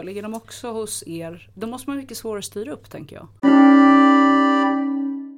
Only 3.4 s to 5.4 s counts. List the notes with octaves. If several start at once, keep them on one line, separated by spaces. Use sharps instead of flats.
C#4 D#4 G4 D5 B5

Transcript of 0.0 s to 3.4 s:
Ligger de också hos er? Då måste man mycket svårare att styra upp tänker jag.